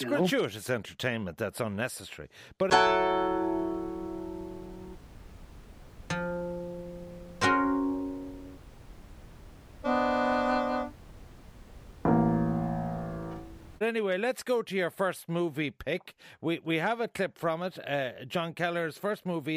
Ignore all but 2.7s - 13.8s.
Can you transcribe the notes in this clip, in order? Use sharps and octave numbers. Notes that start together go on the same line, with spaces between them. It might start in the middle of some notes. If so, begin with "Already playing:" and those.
F#3 E4 A4 F#5
F3
C#4 F#4 A#4 C5
B3 D4 C5 D#5
A1 A#3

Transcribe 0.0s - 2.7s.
gratuitous know? entertainment that's unnecessary. But